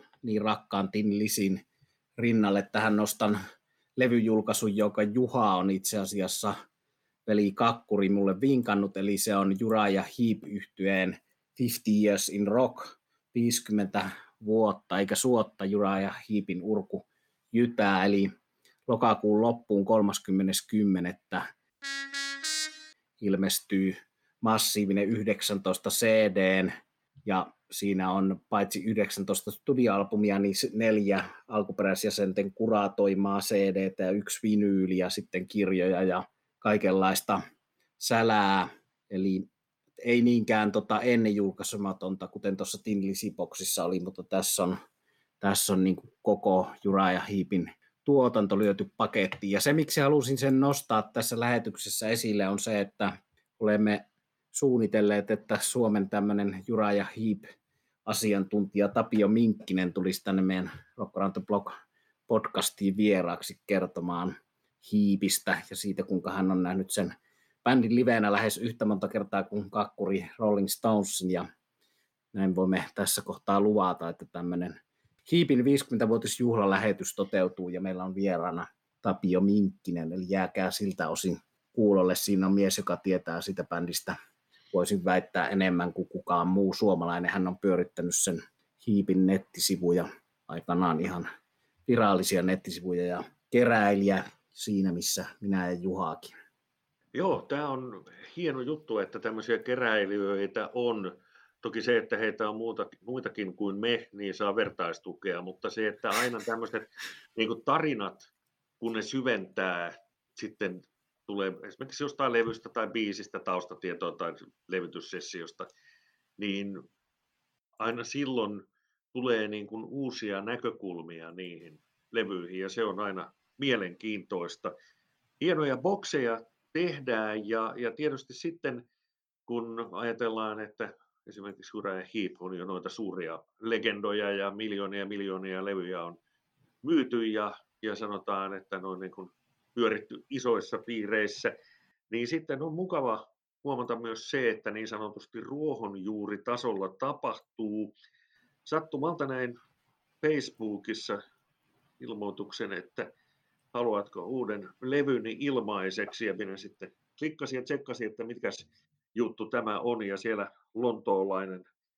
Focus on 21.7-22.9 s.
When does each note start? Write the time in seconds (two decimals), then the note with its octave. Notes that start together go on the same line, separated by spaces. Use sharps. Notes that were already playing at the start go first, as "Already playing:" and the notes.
21.83 C#4
22.13 C#4
22.44 D#4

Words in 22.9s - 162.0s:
ilmestyy massiivinen 19 CD ja siinä on paitsi 19 studioalbumia, niin neljä alkuperäisjäsenten kuratoimaa CD ja yksi vinyyli ja sitten kirjoja ja kaikenlaista sälää, eli ei niinkään tota ennen julkaisematonta, kuten tuossa Tin Lisiboksissa oli, mutta tässä on, tässä on niin koko Jura ja Hiipin tuotanto lyöty pakettiin. Ja se, miksi halusin sen nostaa tässä lähetyksessä esille, on se, että olemme suunnitelleet, että Suomen tämmöinen Jura ja Hiip asiantuntija Tapio Minkkinen tulisi tänne meidän Rock Around the Block podcastiin vieraaksi kertomaan hiipistä ja siitä, kuinka hän on nähnyt sen bändin liveenä lähes yhtä monta kertaa kuin kakkuri Rolling Stonesin ja näin voimme tässä kohtaa luvata, että tämmöinen Hiipin 50-vuotisjuhlalähetys toteutuu ja meillä on vieraana Tapio Minkkinen, eli jääkää siltä osin kuulolle. Siinä on mies, joka tietää sitä bändistä, voisin väittää enemmän kuin kukaan muu suomalainen. Hän on pyörittänyt sen Hiipin nettisivuja aikanaan ihan virallisia nettisivuja ja keräilijä siinä, missä minä ja Juhaakin. Joo, tämä on hieno juttu, että tämmöisiä keräilijöitä on. Toki se, että heitä on muuta, muitakin kuin me, niin saa vertaistukea, mutta se, että aina tämmöiset niin tarinat, kun ne syventää sitten tulee esimerkiksi jostain levystä tai biisistä taustatietoa tai levytyssessiosta, niin aina silloin tulee niin kuin uusia näkökulmia niihin levyihin ja se on aina mielenkiintoista. Hienoja bokseja tehdään ja, ja tietysti sitten kun ajatellaan, että esimerkiksi Hura ja Heap on jo noita suuria legendoja ja miljoonia miljoonia levyjä on myyty ja, ja sanotaan, että noin niin kuin pyöritty isoissa piireissä, niin sitten on mukava huomata myös se, että niin sanotusti ruohonjuuritasolla tapahtuu. Sattumalta näin Facebookissa ilmoituksen, että haluatko uuden levyni ilmaiseksi, ja minä sitten klikkasin ja tsekkasin, että mitkäs juttu tämä on, ja siellä lontoolainen